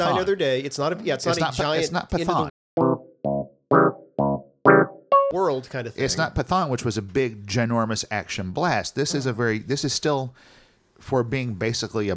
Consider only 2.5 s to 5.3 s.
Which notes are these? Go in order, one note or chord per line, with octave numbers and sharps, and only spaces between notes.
C3 E3
C#2
C#3 E3 G3
C#2
C#3 E3 G3
C#5